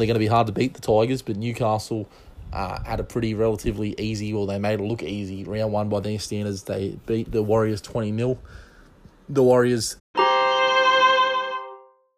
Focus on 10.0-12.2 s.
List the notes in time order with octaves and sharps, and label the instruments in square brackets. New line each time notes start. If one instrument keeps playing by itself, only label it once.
[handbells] G4 A#5 [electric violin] C5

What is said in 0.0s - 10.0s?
going to be hard to beat the Tigers, but Newcastle uh, had a pretty relatively easy, or they made it look easy, round one by their standards. They beat the Warriors 20 0. The Warriors